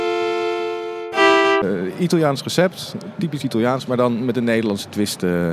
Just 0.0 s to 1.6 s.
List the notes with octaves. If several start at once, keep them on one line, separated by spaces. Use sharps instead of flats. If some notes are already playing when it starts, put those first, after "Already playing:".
Already playing: F4 A4
E4 G4